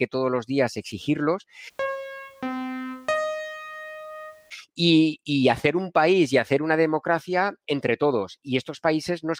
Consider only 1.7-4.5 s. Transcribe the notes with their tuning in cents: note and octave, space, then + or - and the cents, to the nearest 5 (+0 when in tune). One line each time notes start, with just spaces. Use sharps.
C#5 -40
C4 -30
D#5 -10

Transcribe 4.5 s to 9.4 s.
y hacer un país y hacer una democracia entre todos y estos países no es